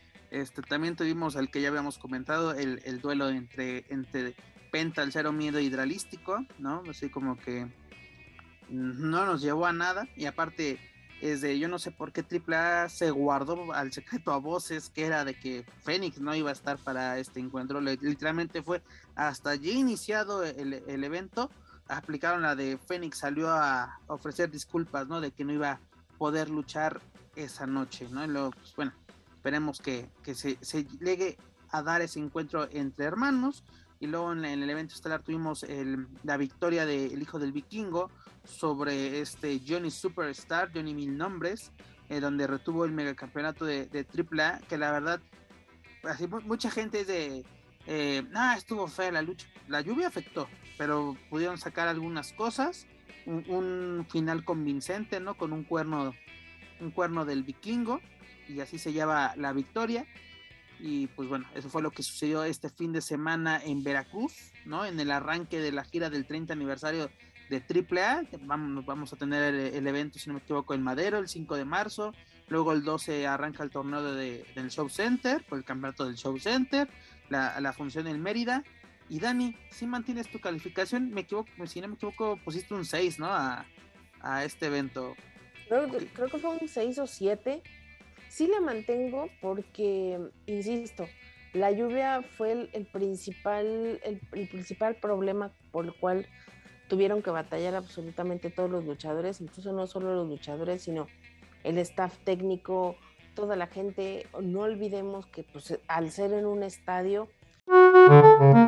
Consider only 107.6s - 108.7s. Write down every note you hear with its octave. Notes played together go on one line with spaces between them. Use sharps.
F#4
F#4
D3
A4
C#3
A#3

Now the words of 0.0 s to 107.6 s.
Este, también tuvimos el que ya habíamos comentado, el, el duelo entre, entre Penta, el cero miedo hidralístico, ¿no? Así como que no nos llevó a nada. Y aparte, es de yo no sé por qué AAA se guardó al secreto a voces que era de que Fénix no iba a estar para este encuentro. Literalmente fue hasta allí iniciado el, el evento. Aplicaron la de Fénix, salió a ofrecer disculpas, ¿no? De que no iba a poder luchar esa noche, ¿no? Y luego, pues bueno, esperemos que, que se, llegue a dar ese encuentro entre hermanos. Y luego en, el evento estelar tuvimos el, la victoria del de hijo del vikingo sobre este Johnny Superstar, Johnny Mil Nombres, eh, donde retuvo el megacampeonato de, de AAA, que la verdad, así, mucha gente es de, eh, ah, estuvo fea la lucha. La lluvia afectó, pero pudieron sacar algunas cosas. Un, un, final convincente, ¿no? Con un cuerno un cuerno del vikingo y así se lleva la victoria. Y pues bueno, eso fue lo que sucedió este fin de semana en Veracruz, ¿no? En el arranque de la gira del 30 aniversario de AAA. Vamos, vamos a tener el, el, evento, si no me equivoco, en Madero el 5 de marzo. Luego el 12 arranca el torneo de, del Show Center, por el campeonato del Show Center, la, la función en Mérida. Y Dani, si mantienes tu calificación, me equivoco, si no me equivoco, pusiste un 6, ¿no? A, a este evento. Creo, creo, que fue un 6 o 7. Sí la mantengo porque, insisto, la lluvia fue el, el principal, el, el, principal problema por el cual tuvieron que batallar absolutamente todos los luchadores, incluso no solo los luchadores, sino el staff técnico, toda la gente. No olvidemos que pues, al ser en un estadio